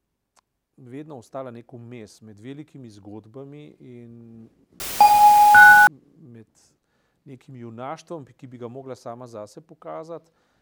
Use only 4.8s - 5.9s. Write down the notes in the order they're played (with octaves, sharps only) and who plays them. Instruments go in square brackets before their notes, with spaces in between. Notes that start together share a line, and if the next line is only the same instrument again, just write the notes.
[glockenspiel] G#5
F#6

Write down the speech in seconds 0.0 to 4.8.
vedno ostala nek umes med velikimi zgodbami in